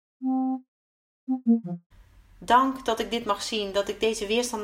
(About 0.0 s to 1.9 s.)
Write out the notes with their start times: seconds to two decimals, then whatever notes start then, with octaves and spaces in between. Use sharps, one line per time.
0.22 C4
1.28 C4
1.46 A#3
1.64 F3